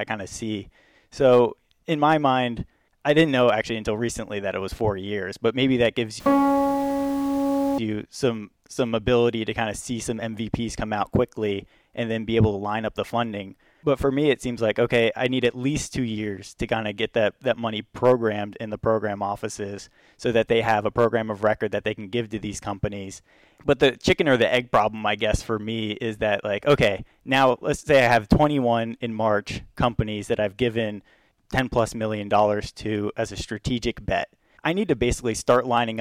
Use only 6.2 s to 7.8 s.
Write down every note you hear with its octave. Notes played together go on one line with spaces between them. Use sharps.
C#4